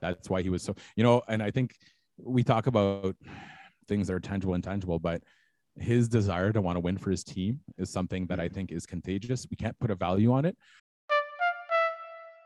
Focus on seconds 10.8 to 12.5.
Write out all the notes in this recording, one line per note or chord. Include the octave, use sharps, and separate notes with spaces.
D5
F5
E5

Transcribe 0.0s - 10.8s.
that's why he was so you know and i think we talk about things that are tangible and tangible but his desire to want to win for his team is something that i mm-hmm. think is contagious we can't put a value on it